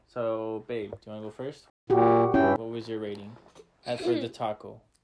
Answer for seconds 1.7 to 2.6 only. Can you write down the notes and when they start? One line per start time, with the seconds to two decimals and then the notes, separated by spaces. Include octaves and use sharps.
1.90 A#2 F#4 G4
2.34 G2 C#4 E4 G5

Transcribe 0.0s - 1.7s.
So, babe, do you want to go first?